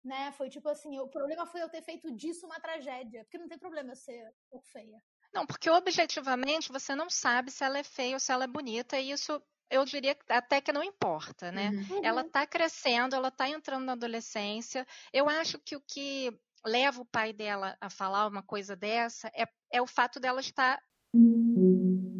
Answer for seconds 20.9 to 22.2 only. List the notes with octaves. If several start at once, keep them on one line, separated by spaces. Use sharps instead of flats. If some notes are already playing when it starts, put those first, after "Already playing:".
A#3
F#3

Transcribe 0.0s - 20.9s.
Né? Foi tipo assim, o problema foi eu ter feito disso uma tragédia. Porque não tem problema eu ser feia. Não, porque objetivamente você não sabe se ela é feia ou se ela é bonita, e isso eu diria até que não importa, né? Uhum. Ela está crescendo, ela está entrando na adolescência. Eu acho que o que leva o pai dela a falar uma coisa dessa é, é o fato dela estar